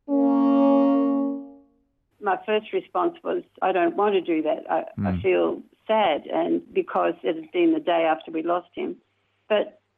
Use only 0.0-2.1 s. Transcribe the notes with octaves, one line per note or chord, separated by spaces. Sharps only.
A#3 C#4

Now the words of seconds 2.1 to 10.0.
My first response was, I don't want to do that. I, I feel sad and because it had been the day after we lost him. But